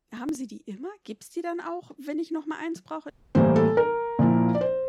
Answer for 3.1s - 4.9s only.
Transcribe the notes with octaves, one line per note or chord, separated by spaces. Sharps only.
A2 E3 G3 A#3 C5
A4
A#4
A#2 F3 A#3 E4
D5
C5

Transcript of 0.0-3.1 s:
haben Sie die immer? Gibt's die dann auch, wenn ich noch mal eins brauche?